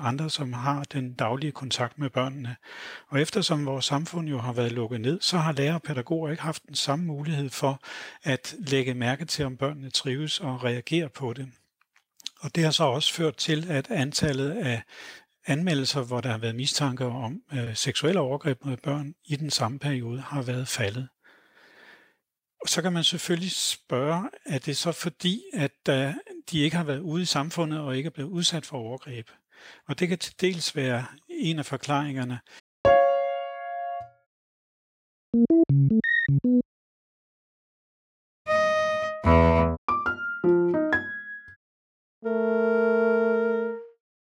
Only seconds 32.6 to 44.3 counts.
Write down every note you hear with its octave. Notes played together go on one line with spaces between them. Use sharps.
C#5 F5
A#3
E4
C#3
A3
A#6
C#3
B3
D#5
E2 E3
D6
F6
F3
D#4
G#6
A3 A#4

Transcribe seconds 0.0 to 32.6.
andre, som har den daglige kontakt med børnene. Og eftersom vores samfund jo har været lukket ned, så har lærere og pædagoger ikke haft den samme mulighed for at lægge mærke til, om børnene trives og reagere på det. Og det har så også ført til, at antallet af anmeldelser, hvor der har været mistanke om øh, seksuelle overgreb mod børn i den samme periode, har været faldet. Og så kan man selvfølgelig spørge, er det så fordi, at øh, de ikke har været ude i samfundet og ikke er blevet udsat for overgreb? Og det kan til dels være en af forklaringerne,